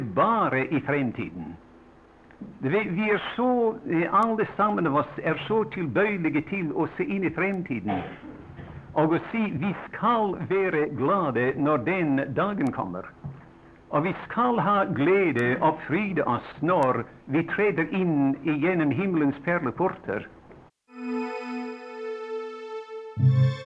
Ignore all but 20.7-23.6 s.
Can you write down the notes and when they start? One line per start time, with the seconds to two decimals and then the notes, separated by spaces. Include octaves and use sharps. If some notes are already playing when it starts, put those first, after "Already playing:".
20.87 B3 A4 D#7
21.75 A4
23.17 G#2 C3 C5 C#6 A6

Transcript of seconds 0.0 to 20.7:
bara i framtiden. Vi är så, eh, allesammans av oss är så tillbörliga till att se in i framtiden och att se, vi skall vara glada när den dagen kommer. Och vi skall ha glädje och frid oss när vi träder in genom himmelens pärleportar.